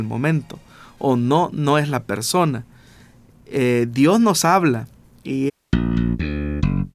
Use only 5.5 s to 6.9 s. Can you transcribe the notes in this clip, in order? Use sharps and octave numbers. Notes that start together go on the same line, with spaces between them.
A#1
A#1
D2
F#1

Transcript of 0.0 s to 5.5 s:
momento. O no, no es la persona. Eh, Dios nos habla y